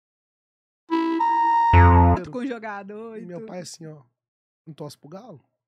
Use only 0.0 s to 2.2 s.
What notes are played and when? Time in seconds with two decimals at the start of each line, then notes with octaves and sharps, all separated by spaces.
0.91 E4
1.20 A#5
1.73 F2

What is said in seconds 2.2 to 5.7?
foto com o jogador. E E meu tudo. pai assim, ó, não torce pro Galo?